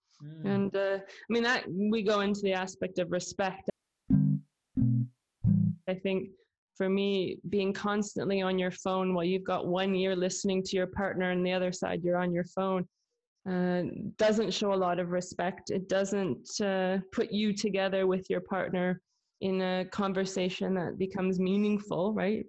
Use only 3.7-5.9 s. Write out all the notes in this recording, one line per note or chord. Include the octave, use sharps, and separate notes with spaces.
D3 G3 C4
B2 A3 C4
A2 E3 G3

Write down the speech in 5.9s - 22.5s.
I think for me, being constantly on your phone while you've got one ear listening to your partner and the other side you're on your phone uh, doesn't show a lot of respect. It doesn't uh, put you together with your partner in a conversation that becomes meaningful, right?